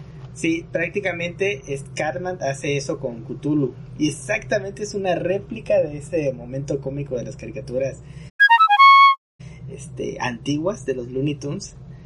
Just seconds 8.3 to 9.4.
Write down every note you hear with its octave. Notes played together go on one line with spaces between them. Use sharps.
G#6
A#5
E6
G#5
C#6